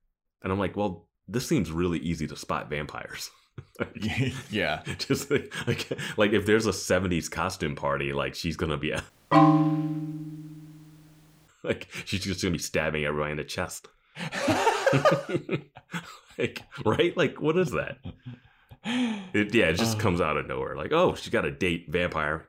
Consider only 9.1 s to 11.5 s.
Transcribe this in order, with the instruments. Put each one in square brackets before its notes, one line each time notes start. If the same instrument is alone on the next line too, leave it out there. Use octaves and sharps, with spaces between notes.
[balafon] D#3 D4 D#4 E5 G5 C6